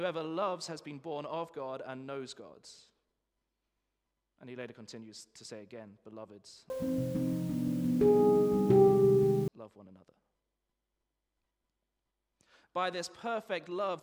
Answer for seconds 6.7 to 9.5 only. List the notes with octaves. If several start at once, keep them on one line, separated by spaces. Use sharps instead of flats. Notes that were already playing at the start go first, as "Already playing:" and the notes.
Already playing: C5
F3 C4 D#4
C3
F3 C4 D#4
F3
B3 D4
F3
B3 D4
D3 G#4
G3 C4 D#4
D3
G3 C4 D#4
C3 G4
D#3 G#3
C3
D#3 G#3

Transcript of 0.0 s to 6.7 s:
whoever loves has been born of God and knows God. And he later continues to say again, Beloveds,